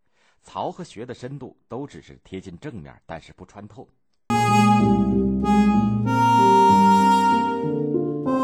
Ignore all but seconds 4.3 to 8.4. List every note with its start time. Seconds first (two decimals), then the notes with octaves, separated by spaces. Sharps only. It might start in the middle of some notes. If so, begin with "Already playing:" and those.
Already playing: A#2 G#4
4.48 G#3
4.80 C2
5.12 C2
5.43 G#3 G#4
5.74 A#2
6.05 C4 A#4
6.37 G3
6.69 G2
7.00 C4
7.31 A#3
7.63 D3
7.94 F4
8.26 C4 C5